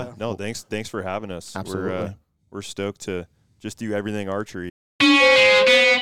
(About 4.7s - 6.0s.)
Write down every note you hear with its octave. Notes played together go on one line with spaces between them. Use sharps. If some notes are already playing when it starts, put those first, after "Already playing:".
C#4 D4
C5
G#3
B3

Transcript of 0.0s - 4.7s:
know, No, thanks. Thanks for having us. We're uh, Absolutely. we're stoked to just do everything archery.